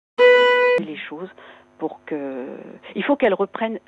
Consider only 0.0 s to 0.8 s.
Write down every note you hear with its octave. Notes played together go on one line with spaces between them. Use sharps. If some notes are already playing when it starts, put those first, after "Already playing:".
B4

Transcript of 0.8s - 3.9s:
Mm. les choses pour que. Il faut qu'elle reprenne